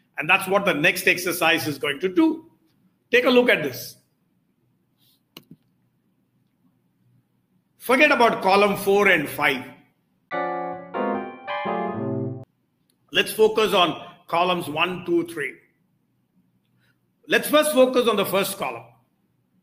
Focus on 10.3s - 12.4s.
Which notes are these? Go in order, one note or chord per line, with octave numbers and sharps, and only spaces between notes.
F3 C#4 D5 F#5 D6 B6
G#3 B3 C4 F4 F#4 A#4
G5
D5 G5 G#5 B5 C6
F#3 G3 A3 F4 G4 G#4
A2 C3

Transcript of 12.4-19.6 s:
Let's focus on columns one, two, three. Let's first focus on the first column.